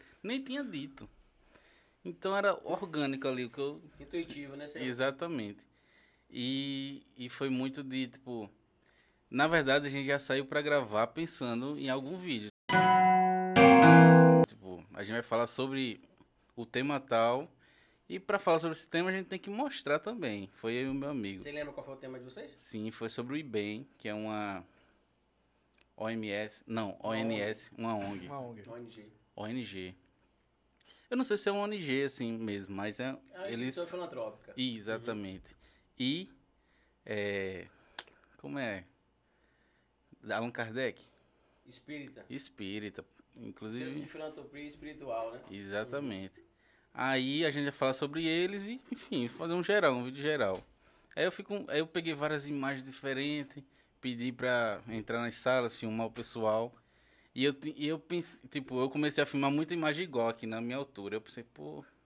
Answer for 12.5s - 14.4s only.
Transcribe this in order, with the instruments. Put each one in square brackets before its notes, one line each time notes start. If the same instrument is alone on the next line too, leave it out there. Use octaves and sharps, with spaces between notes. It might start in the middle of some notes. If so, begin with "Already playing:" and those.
[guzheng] F#3 B5
A#3 C4 C5 C#5 G5 C6
E3